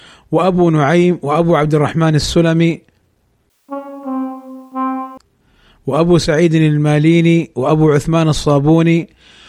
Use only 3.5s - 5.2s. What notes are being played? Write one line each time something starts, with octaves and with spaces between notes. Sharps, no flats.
C#4
C4
C4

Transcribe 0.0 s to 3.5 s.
وأبو نعيم وأبو عبد الرحمن السلمي